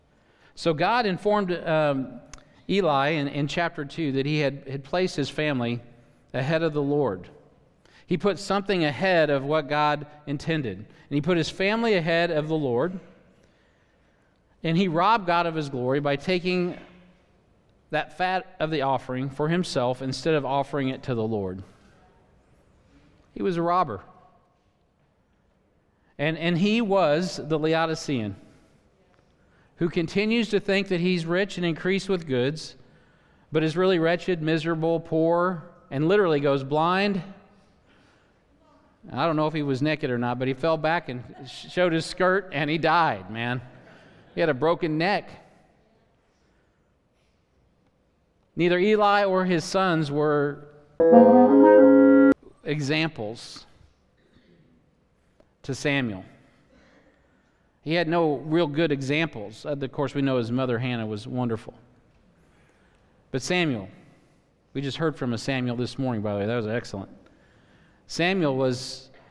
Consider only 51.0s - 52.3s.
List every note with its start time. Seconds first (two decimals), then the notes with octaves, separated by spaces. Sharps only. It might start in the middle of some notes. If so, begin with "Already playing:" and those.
Already playing: E3
51.11 G#2 A#3
51.24 A#3
51.29 B3
51.47 G#2 C#4
51.61 D#4
51.74 C#4
51.82 G#2